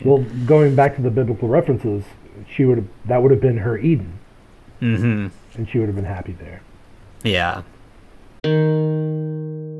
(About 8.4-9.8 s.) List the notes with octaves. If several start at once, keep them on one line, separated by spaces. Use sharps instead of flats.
D#3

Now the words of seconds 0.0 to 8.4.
Well, going back to the biblical references, she would have that would have been her Eden, mm-hmm and she would have been happy there. Yeah.